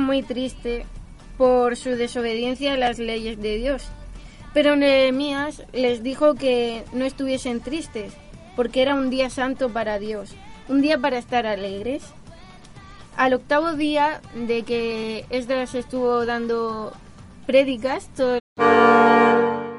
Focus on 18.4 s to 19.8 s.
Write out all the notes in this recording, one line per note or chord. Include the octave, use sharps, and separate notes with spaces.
G2 D3 A#3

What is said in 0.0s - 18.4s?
muy triste por su desobediencia a las leyes de Dios. Pero Nehemías les dijo que no estuviesen tristes, porque era un día santo para Dios, un día para estar alegres. Al octavo día de que Esdras estuvo dando prédicas todos